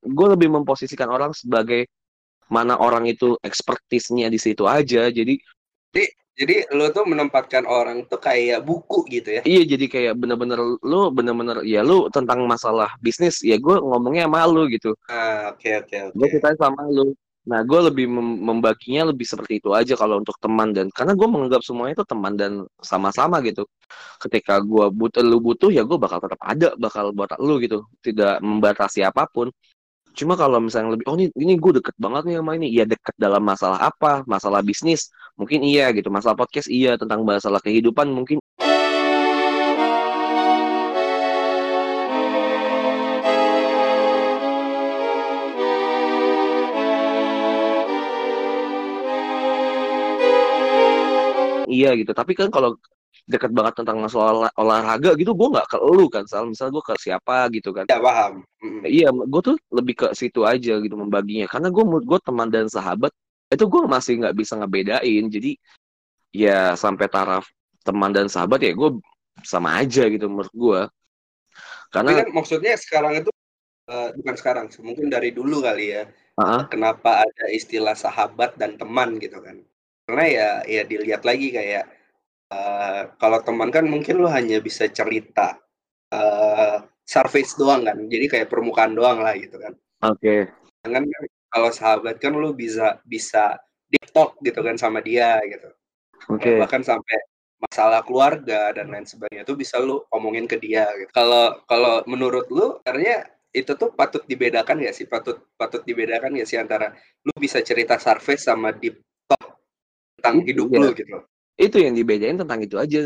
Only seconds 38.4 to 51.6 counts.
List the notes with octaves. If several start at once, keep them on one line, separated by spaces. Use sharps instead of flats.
D4 F#4 A4 E5
A#3 D#4 F#4 F5
F#5
C#4 F#4 A4 E5
A3 C4 D#4
A3 C4 D#4 G#4 E5
C#4 E4 G#4
A#4
B3 D#4 G4
A3 C#4 E4
B3 D4 G4 A#4
C4 D#4 G#4
C4 D#4 G#4 B4
A#4
C#4 G4 C5